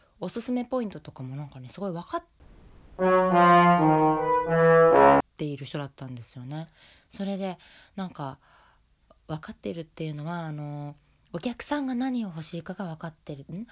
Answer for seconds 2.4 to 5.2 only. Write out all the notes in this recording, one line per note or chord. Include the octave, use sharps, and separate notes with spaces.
F#3
F3
D#3
B4
E3
C#2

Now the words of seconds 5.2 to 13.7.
ている人だったんですよね。それでなんか分かっているっていうのはあのお客さんが何を欲しいかが分かってる。